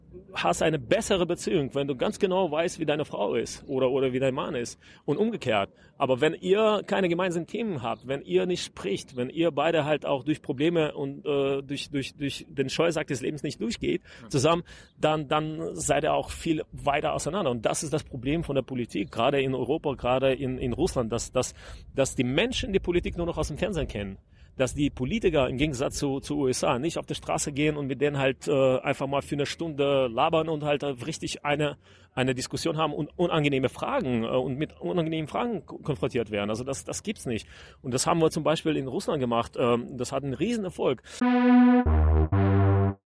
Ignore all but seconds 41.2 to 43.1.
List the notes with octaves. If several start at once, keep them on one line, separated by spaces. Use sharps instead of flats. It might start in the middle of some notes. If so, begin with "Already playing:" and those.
B3
D#2
G2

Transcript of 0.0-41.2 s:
hast eine bessere Beziehung, wenn du ganz genau weißt, wie deine Frau ist oder, oder wie dein Mann ist und umgekehrt. Aber wenn ihr keine gemeinsamen Themen habt, wenn ihr nicht spricht, wenn ihr beide halt auch durch Probleme und äh, durch, durch, durch den Scheusack des Lebens nicht durchgeht zusammen, dann, dann seid ihr auch viel weiter auseinander. Und das ist das Problem von der Politik, gerade in Europa, gerade in, in Russland, dass, dass, dass die Menschen die Politik nur noch aus dem Fernsehen kennen dass die Politiker im Gegensatz zu, zu USA nicht auf die Straße gehen und mit denen halt äh, einfach mal für eine Stunde labern und halt richtig eine, eine Diskussion haben und unangenehme Fragen äh, und mit unangenehmen Fragen konfrontiert werden. Also das, das gibt's nicht. Und das haben wir zum Beispiel in Russland gemacht. Ähm, das hat einen riesen Erfolg.